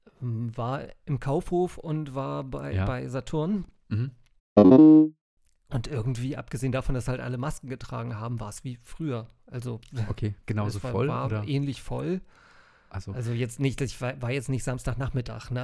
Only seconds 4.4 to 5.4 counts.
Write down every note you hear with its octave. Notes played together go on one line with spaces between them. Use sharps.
G#2
F#2
C3
D#3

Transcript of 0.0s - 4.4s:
war im Kaufhof und war bei, Ja. bei Saturn. Mhm.